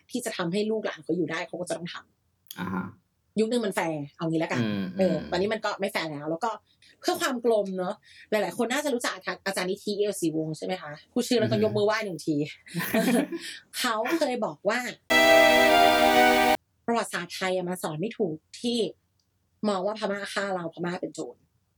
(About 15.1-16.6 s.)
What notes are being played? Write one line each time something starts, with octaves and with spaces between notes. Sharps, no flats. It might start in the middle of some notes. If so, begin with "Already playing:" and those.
Already playing: B3 D#4 G4 E5
F5
F#5